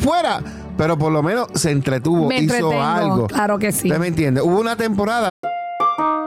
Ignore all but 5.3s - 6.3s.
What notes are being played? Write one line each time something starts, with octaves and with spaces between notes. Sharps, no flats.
F5
D6
D#4